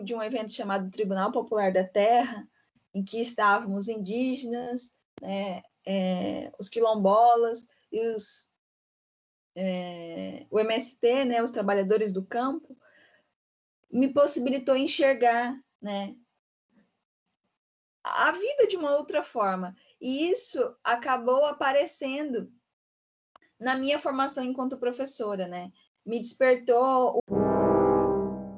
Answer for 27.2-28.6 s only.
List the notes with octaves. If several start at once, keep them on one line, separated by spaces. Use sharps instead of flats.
C2 G#2 E3 G3 G#3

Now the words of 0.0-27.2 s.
de um evento chamado Tribunal Popular da Terra, em que estavam os indígenas, né, é, os quilombolas e os, é, o MST, né, os trabalhadores do campo, me possibilitou enxergar né, a vida de uma outra forma. E isso acabou aparecendo na minha formação enquanto professora, né? Me despertou